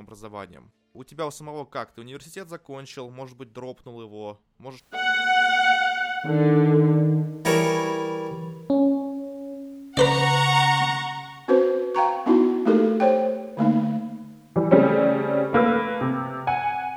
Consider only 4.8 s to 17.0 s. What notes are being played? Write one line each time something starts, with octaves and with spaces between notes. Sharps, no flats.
F#5
D3 D#3
E3 G3 E4 G#4 A#4 C#5
C#4
C#3 B4 C5 D5 F#5 A#5 C#6
C4 C#4 F#4 B4 C5
F5 G5 A#5 C#6
B3 C#4 D#4 E4 F#4
A3 A#3 D#4 G4 A4 A#4
C5 C#5 G5
D3 A3 A#3 D#4
E3 G3
C#3 G3 A3 C4 C#4
A3 A#3 B4 E6
C3
F#5 G#5